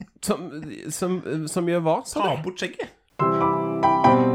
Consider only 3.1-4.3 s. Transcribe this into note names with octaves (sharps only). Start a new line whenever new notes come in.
C3 E3 G3 C4 E4 C6 E6
B5 D6
G5 B5
B2 G3 C4 G5 B5